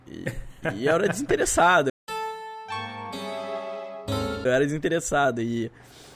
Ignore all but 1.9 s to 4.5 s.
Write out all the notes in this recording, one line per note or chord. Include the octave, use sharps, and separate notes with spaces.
A4 A5
G#2 A#3 G5 A5 C#6
G3 C#4 G#4 E5
G#1 D#2 G#2 C4 C#4 A4 F6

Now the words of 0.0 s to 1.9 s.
e, e eu era desinteressado,